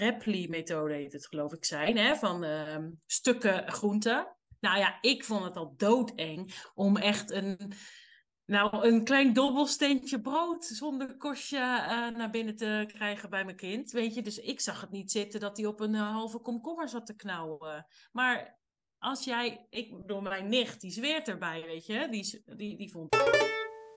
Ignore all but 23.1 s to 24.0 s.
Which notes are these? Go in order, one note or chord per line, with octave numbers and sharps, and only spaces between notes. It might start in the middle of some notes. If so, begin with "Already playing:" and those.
A4
C#4
A#4
D5
A4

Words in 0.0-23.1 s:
Repli-methode, heet het geloof ik, zijn, hè. Van ehm, stukken groenten. Nou ja, ik vond het al doodeng om echt een... Nou, een klein dobbelsteentje brood zonder kostje naar binnen te krijgen bij mijn kind. Weet je, dus ik zag het niet zitten dat hij op een halve komkommer zat te knauwen. Maar als jij, ik door mijn nicht, die zweert erbij, weet je, die, die, die vond